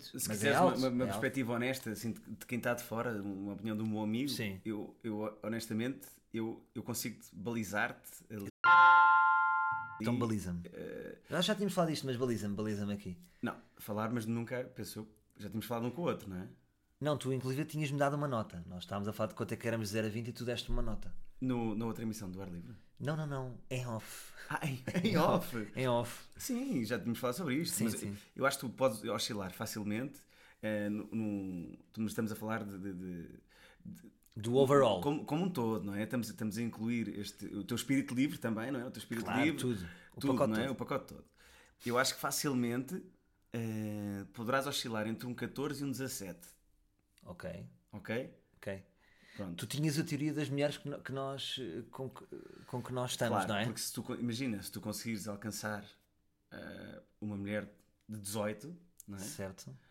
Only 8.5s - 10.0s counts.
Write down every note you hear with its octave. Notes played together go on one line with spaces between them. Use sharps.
A5 C6 F6